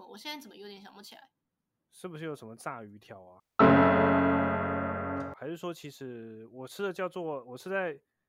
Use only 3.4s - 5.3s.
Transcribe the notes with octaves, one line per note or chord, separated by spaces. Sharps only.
F#1 C#3 A3 E6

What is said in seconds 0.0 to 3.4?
我现在怎么有点想不起来？是不是有什么炸鱼条啊？